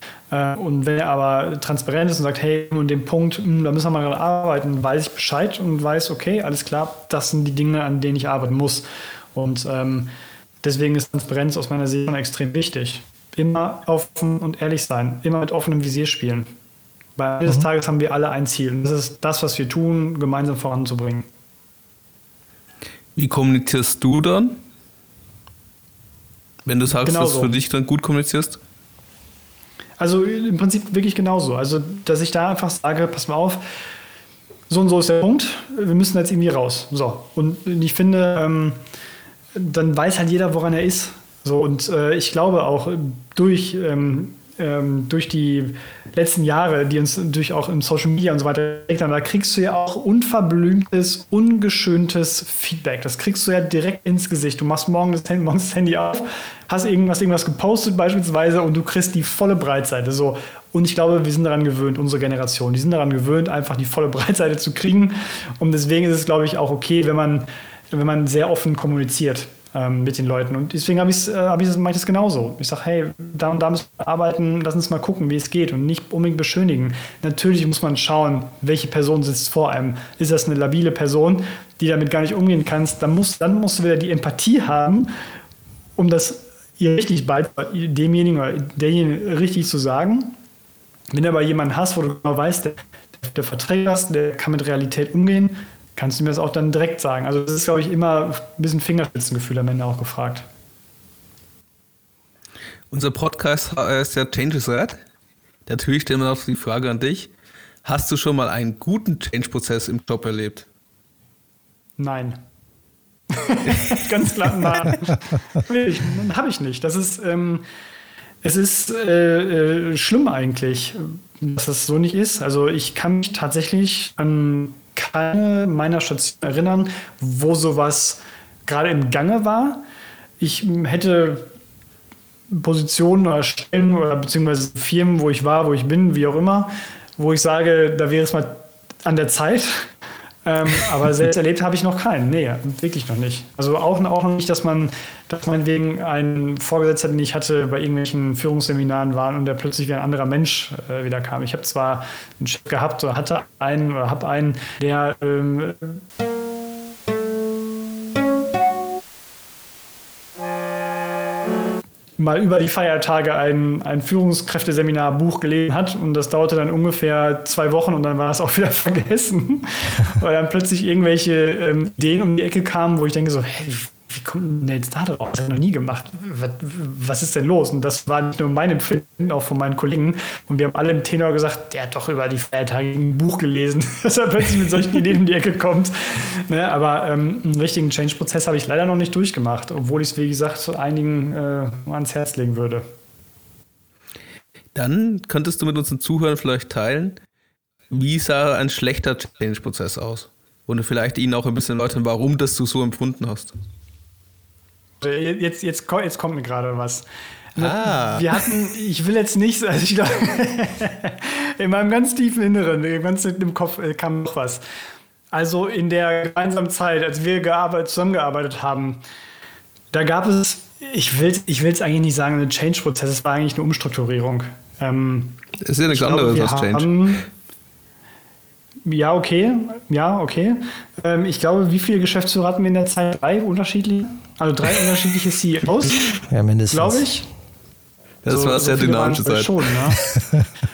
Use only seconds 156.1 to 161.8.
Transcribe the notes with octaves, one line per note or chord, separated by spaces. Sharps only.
A#3
A3
C#4
F#4
F3 D5 G#5
F#3 A3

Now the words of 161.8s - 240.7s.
mal über die Feiertage ein, ein Führungskräfteseminar-Buch gelesen hat und das dauerte dann ungefähr zwei Wochen und dann war es auch wieder vergessen, weil dann plötzlich irgendwelche ähm, Ideen um die Ecke kamen, wo ich denke so, hey, wie kommt denn der jetzt da drauf? Das hat er noch nie gemacht. Was, ist denn los? Und das war nicht nur mein Empfinden, auch von meinen Kollegen. Und wir haben alle im Tenor gesagt, der hat doch über die Feiertage ein Buch gelesen, dass er plötzlich mit solchen Ideen in die Ecke kommt. Ne? Aber ähm, einen richtigen Change-Prozess habe ich leider noch nicht durchgemacht, obwohl ich es, wie gesagt, einigen äh, ans Herz legen würde. Dann könntest du mit uns den Zuhörern vielleicht teilen, wie sah ein schlechter Change-Prozess aus? Und vielleicht ihnen auch ein bisschen erläutern, warum das du so empfunden hast. Jetzt, jetzt, jetzt kommt mir gerade was. Ah. Wir hatten, ich will jetzt nicht, also ich glaube, in meinem ganz tiefen Inneren, ganz im Kopf äh, kam noch was. Also in der gemeinsamen Zeit, als wir gearbeitet, zusammengearbeitet haben, da gab es, ich will es ich eigentlich nicht sagen, ein Change-Prozess, es war eigentlich eine Umstrukturierung. Ähm, ist ja nichts anderes als Change. Haben, ja, okay. Ja, okay. Ähm, ich glaube, wie viele Geschäftsführer hatten wir in der Zeit? Drei unterschiedliche? Also drei unterschiedliche CEOs? Ja, mindestens. Glaube ich. Das so, war sehr so dynamische Zeit. Schon, ne?